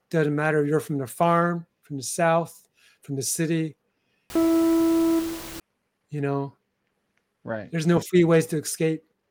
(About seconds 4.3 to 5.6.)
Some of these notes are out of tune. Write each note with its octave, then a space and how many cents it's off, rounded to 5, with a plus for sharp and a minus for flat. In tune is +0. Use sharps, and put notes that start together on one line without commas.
E4 +0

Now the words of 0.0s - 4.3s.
Doesn't matter if you're from the farm, from the south, from the city.